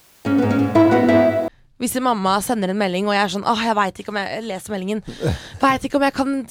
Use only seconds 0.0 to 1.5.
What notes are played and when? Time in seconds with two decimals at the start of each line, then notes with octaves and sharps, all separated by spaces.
0.25 G#2 C#4
0.38 B3
0.42 G#2
0.51 C#4
0.59 G#2
0.75 G#2 E4 E5
0.91 B3 F#4 F#5
1.08 G#2 E4 E5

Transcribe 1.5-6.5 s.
Hvis mamma sender en melding, og jeg er sånn Åh, jeg veit ikke om jeg, leser meldingen. Veit ikke om jeg kan